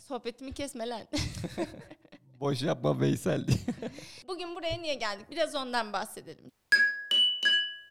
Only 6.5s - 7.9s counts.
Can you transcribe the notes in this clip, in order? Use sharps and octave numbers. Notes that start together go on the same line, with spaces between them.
G#6
F#7
G#6 F#7